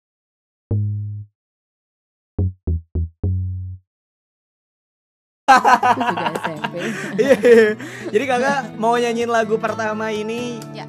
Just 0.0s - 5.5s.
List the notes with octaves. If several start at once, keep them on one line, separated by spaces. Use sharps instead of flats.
G#2
F#2
E2
E2
F#2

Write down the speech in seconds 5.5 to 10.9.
Aku juga SMP. Iya. Jadi kakak mau nyanyiin lagu pertama ini, Ya.